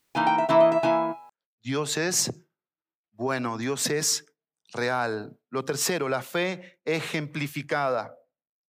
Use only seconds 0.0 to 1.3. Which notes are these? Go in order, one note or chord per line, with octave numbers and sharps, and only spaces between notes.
E3 A#3 D#4 G#5
G5
E5
E3 A#3 E4 E5
D#5
E5
E3 A#3 E4 G#5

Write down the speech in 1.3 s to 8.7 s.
Dios es bueno, Dios es real. Lo tercero, la fe ejemplificada.